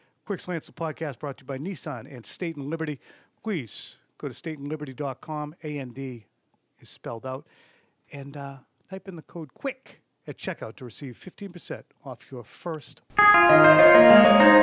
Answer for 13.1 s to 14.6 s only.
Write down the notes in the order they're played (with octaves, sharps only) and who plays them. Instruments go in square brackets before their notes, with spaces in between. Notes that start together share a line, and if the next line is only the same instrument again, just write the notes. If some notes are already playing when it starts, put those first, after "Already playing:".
[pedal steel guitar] G#4
F4
[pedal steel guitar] D#3 [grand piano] D#5
[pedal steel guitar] C5 [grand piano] D#5
[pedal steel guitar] F4 [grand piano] C#5
[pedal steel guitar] A#3 [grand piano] D#5
[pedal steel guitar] G#3 [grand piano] F5
[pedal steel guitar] G#3 [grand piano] C#5
[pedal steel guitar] D#4 [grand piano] C5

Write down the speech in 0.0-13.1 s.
Quick slants, the podcast brought to you by Nissan and State and Liberty. Please go to stateandliberty.com. A N D is spelled out, and uh, type in the code QUICK at checkout to receive 15% off your first